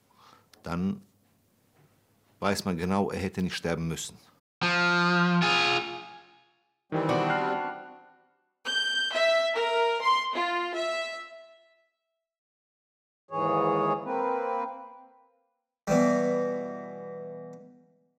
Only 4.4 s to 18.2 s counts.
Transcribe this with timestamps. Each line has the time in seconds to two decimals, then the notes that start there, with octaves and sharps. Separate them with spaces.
4.63 F3
5.42 F4 G#4
6.92 D#3 E3 G3 C4
7.09 B3 D4 F#4
7.30 F6 F#6 C7
8.65 G6
9.14 E5
9.54 A#4
10.02 C6
10.34 F4
10.75 E5
13.31 D#2 G#2 E3 G#4 C#5
14.04 A#3 C4 B4
15.87 B2 E3 G3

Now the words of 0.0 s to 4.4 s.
dann weiß man genau, er hätte nicht sterben müssen.